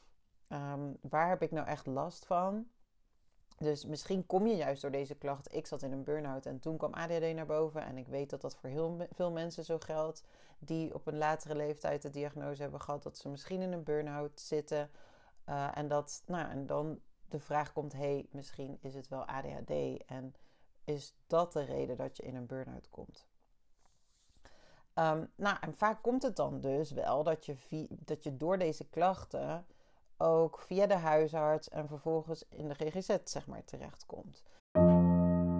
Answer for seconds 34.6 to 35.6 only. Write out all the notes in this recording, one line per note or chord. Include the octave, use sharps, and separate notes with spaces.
F2 F3 D#5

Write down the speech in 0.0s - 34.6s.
um, waar heb ik nou echt last van? Dus misschien kom je juist door deze klacht. Ik zat in een burn-out en toen kwam ADHD naar boven. En ik weet dat dat voor heel veel mensen zo geldt. Die op een latere leeftijd de diagnose hebben gehad dat ze misschien in een burn-out zitten. Uh, en, dat, nou, en dan de vraag komt: hey, misschien is het wel ADHD. En is dat de reden dat je in een burn-out komt? Um, nou, en vaak komt het dan dus wel dat je, dat je door deze klachten ook via de huisarts en vervolgens in de GGZ zeg maar terechtkomt.